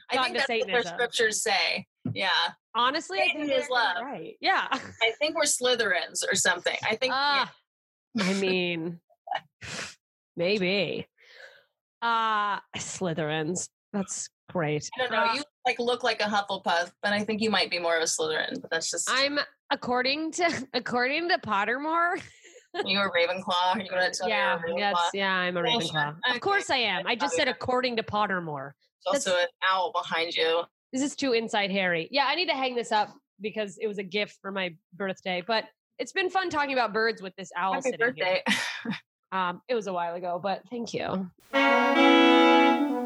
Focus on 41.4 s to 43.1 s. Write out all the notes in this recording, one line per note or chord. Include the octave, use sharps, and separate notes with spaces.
A#3 C#4
B3
B3
B3 C#4 E4
D4
B3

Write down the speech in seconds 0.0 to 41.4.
I think that's what their scriptures say. Yeah, Honestly, I Satan think is love. Right? Yeah. I think we're Slytherins or something. I think. yeah. Ah, I mean, maybe. Uh Slytherins. That's great. I don't know. You like look like a Hufflepuff, but I think you might be more of a Slytherin. But that's just I'm according to according to Pottermore. you a Ravenclaw. You Yeah, me you're a yes, Ravenclaw? yeah, I'm a Ravenclaw. Of course I am. I just said according to Pottermore. There's also an owl behind you. This is too inside Harry. Yeah, I need to hang this up because it was a gift for my birthday. But it's been fun talking about birds with this owl Happy sitting here. birthday. Um, it was a while ago, but thank you.